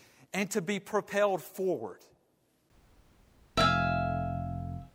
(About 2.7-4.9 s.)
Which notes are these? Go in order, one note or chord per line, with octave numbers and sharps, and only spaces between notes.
F1 E5 F5 G#5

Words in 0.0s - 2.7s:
and to be propelled forward